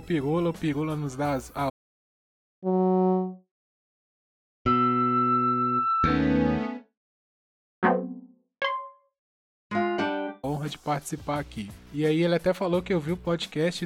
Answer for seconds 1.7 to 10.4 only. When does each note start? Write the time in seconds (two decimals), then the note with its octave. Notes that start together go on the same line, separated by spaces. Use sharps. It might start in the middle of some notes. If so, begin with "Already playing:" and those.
2.65 F#3
4.66 B2 E6
6.04 D#2 A3 B3 C#4
7.83 F#3 A3 B3 C4
8.62 C#5 C6
9.71 G#3 F4
9.98 G3 D4 G4 D5 F#5